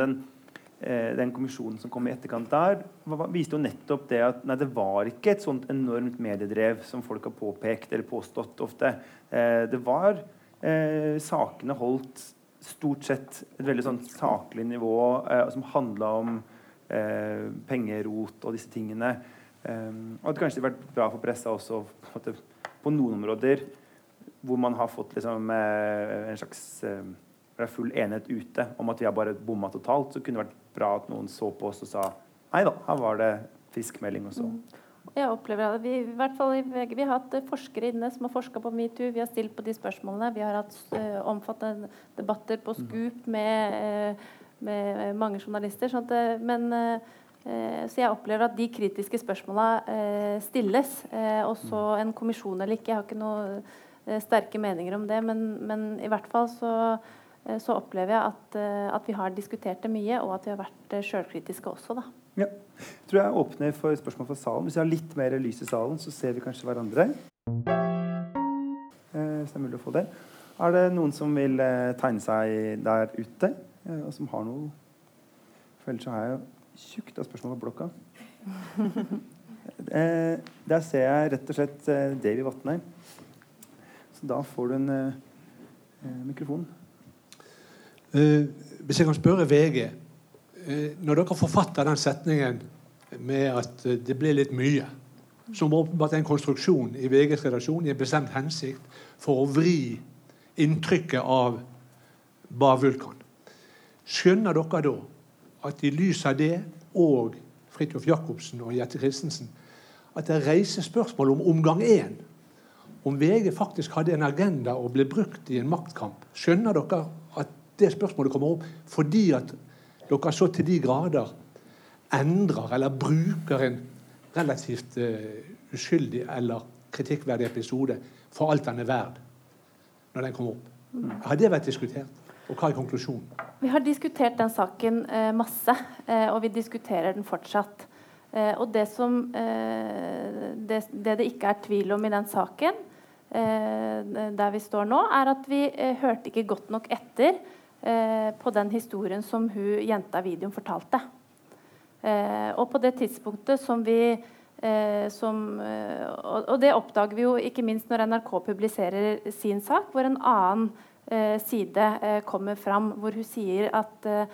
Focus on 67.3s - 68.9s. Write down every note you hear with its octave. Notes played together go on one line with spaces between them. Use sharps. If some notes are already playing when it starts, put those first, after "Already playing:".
A#2
F3 G4 C#5 E5
C#4 A#5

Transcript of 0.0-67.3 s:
Den, eh, den kommisjonen som kom i etterkant der, viste jo nettopp det at nei, det var ikke et sånt enormt mediedrev som folk har påpekt eller påstått ofte. Eh, det var eh, Sakene holdt stort sett et veldig sånn saklig nivå eh, som handla om eh, pengerot og disse tingene. Um, og det kanskje vært bra for pressa også på, på, noen områder hvor man har fått liksom, en slags full enighet ute om at vi har bare bomma totalt, så kunne det vært bra at noen så på oss og sa nei da, her var det friskmelding og så. Mm. Jeg opplever at vi, i hvert fall i VG, vi har hatt eh, forskere inne som har forska på metoo. Vi har stilt på de spørsmålene. Vi har hatt uh, omfattende debatter på mm. Scoop med, uh, med mange journalister. Sånn det, men, uh, så jeg opplever at de kritiske spørsmåla stilles. og så mm. en kommisjon eller ikke. Jeg har ikke noen sterke meninger om det, men, men i hvert fall så så opplever jeg at, at, vi har diskutert det mye, og at vi har vært sjølkritiske også. da. Ja. Jeg tror jeg åpner for spørsmål fra salen. Hvis vi har litt mer lys i salen, så ser vi kanskje hverandre.